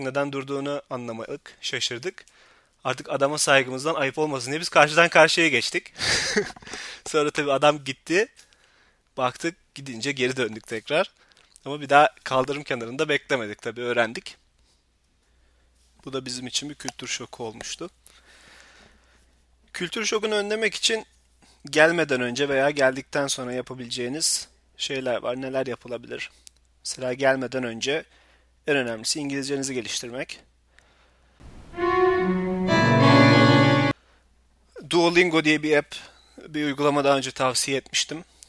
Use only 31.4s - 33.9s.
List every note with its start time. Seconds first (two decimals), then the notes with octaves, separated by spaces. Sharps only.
31.76 F4 F#4
32.22 F#3
32.67 A#2 C#3 B3 E4 D5
33.00 C#4 D4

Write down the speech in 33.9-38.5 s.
Duolingo diye bir app, bir uygulama daha önce tavsiye etmiştim.